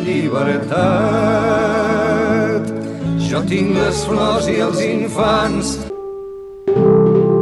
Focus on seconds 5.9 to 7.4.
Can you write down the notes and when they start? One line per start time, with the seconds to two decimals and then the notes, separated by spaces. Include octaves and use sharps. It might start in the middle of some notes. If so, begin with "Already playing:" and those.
Already playing: G4
6.68 G4
6.76 C3 E3 G3 A4
7.06 F4
7.15 G4